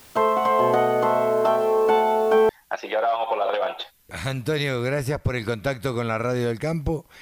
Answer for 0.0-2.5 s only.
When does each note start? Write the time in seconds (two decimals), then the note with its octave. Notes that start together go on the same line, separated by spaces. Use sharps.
0.15 A3 C5 E5
0.36 F#5
0.45 C5 E5
0.59 B2
0.73 D#5 F#5
1.02 A3 C5 E5
1.45 A3 E5 G5
1.88 A3 F#5 A5
2.31 A3 E5 G5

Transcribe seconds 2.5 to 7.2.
Así que ahora vamos por la revancha. Antonio, gracias por el contacto con la Radio del Campo